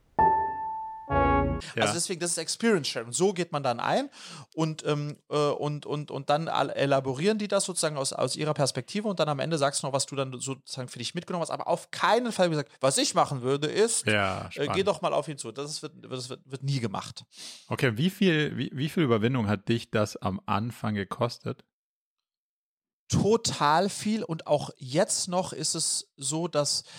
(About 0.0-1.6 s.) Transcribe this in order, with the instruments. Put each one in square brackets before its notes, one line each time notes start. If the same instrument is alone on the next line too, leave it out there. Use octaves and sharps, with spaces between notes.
[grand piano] A5
[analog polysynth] A#1 E2 C#3 [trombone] C#4